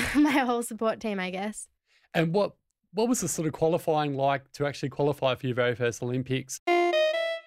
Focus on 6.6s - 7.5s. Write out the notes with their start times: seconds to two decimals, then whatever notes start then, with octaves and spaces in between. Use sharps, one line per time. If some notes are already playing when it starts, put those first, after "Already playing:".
6.67 F4
6.93 D#5
7.14 E5